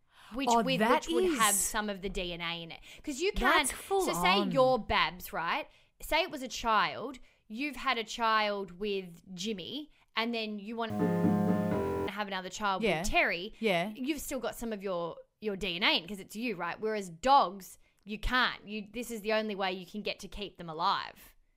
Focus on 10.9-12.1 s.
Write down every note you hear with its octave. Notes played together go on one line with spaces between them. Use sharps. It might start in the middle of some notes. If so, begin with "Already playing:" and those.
Already playing: G#2
F3 G#3
G#2
F3 G#3
F1